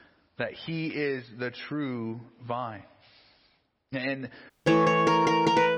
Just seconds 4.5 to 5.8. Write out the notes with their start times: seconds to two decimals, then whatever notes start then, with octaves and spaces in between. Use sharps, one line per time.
4.66 E3 A3 C#5
4.87 C#5
5.07 A#4
5.27 A#4
5.47 A#4
5.57 B4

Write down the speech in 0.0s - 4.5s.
that he is the true vine. And